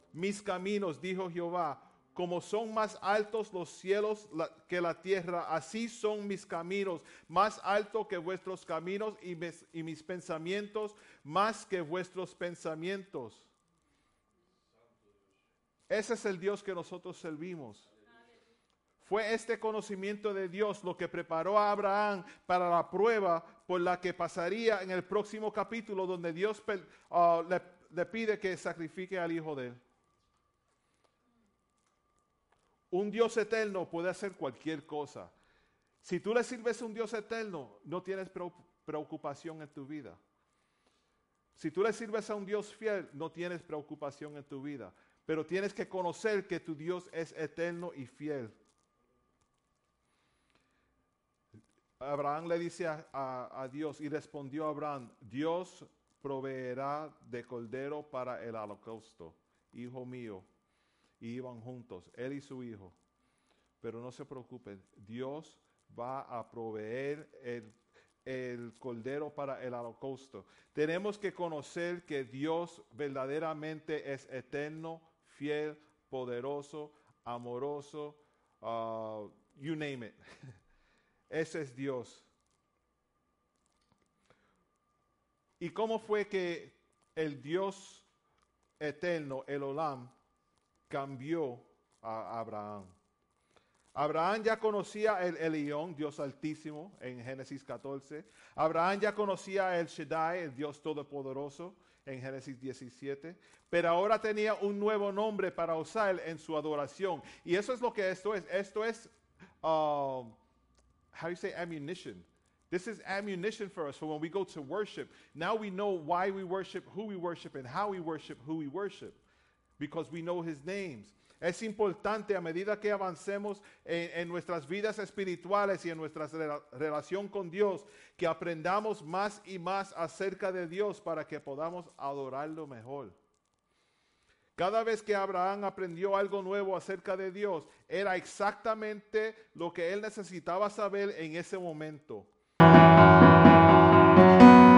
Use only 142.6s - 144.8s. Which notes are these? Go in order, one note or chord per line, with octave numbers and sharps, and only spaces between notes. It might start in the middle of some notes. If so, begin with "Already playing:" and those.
Already playing: F#2 E3
E3
F#2
E3
E3
F#2
F#2
F#3
B3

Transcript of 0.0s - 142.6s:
mis caminos, dijo Jehová. Como son más altos los cielos que la tierra, así son mis caminos, más alto que vuestros caminos y mis, y mis pensamientos más que vuestros pensamientos. Ese es el Dios que nosotros servimos. Fue este conocimiento de Dios lo que preparó a Abraham para la prueba por la que pasaría en el próximo capítulo donde Dios ah, le, pide que sacrifique al hijo de él. Un Dios eterno puede hacer cualquier cosa. Si tú le sirves a un Dios eterno, no tienes preo- preocupación en tu vida. Si tú le sirves a un Dios fiel, no tienes preocupación en tu vida. Pero tienes que conocer que tu Dios es eterno y fiel. Abraham le dice a, Dios y respondió Abraham, Dios proveerá de cordero para el holocausto, hijo mío. Y iban juntos, él y su hijo. Pero no se preocupen, Dios va a proveer el, el cordero para el holocausto. Tenemos que conocer que Dios verdaderamente es eterno, fiel, poderoso, amoroso, uh, you name it. Ese es Dios. ¿Y cómo fue que el Dios eterno, el Olam, cambió a Abraham? Abraham ya conocía el Elión, Dios altísimo, en Génesis 14. Abraham ya conocía el Shaddai, el Dios todopoderoso, en Génesis 17. Pero ahora tenía un nuevo nombre para usar en su adoración. Y eso es lo que esto es. Esto es, um, how do you say ammunition? This is ammunition for us for when we go to worship. Now we know why we worship, who we worship, and how we worship who we worship. Because we know his names. Es importante a medida que avancemos en, en nuestras vidas espirituales y en nuestra rela- relación con Dios, que aprendamos más y más acerca de Dios para que podamos adorarlo mejor. Cada vez que Abraham aprendió algo nuevo acerca de Dios, era exactamente lo que él necesitaba saber en ese momento.